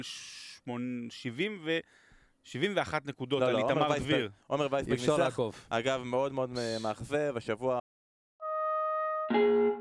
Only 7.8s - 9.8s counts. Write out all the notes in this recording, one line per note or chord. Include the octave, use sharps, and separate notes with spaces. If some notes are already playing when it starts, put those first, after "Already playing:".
D#5
A#2 G#4